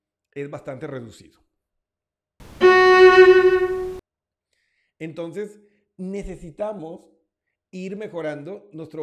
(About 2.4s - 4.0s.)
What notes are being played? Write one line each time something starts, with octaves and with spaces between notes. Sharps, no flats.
F#4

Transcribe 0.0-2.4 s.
es bastante reducido.